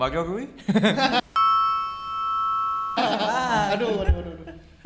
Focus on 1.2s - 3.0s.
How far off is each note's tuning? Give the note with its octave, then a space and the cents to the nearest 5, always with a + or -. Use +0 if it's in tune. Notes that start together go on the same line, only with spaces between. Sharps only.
C#6 +0 E6 +0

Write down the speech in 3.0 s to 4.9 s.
aduh, aduh, aduh, aduh.